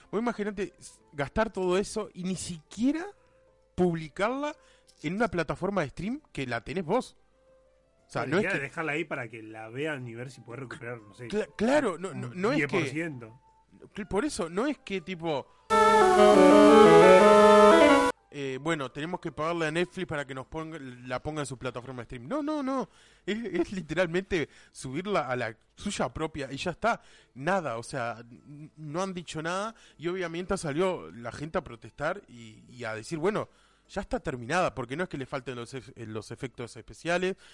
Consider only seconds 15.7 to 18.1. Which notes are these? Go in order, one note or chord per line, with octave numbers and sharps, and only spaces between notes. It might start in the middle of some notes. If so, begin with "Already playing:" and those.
Already playing: G#3 A4
F#4
G#3
F#3 D4
G#3
A3 G#4
E3
F#3 A4
G#3
E4 B4
D4
C#4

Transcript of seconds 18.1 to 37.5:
eh, bueno, tenemos que pagarle a Netflix para que nos ponga, la ponga en su plataforma de stream. No, no, no. Es, es literalmente subirla a la suya propia y ya está. Nada, o sea, no han dicho nada y obviamente salió la gente a protestar y, y a decir, bueno, ya está terminada, porque no es que le falten los, ef- eh, los efectos especiales,